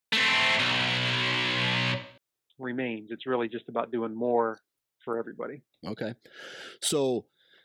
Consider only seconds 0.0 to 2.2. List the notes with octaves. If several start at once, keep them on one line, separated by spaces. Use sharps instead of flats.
A3 C4
B1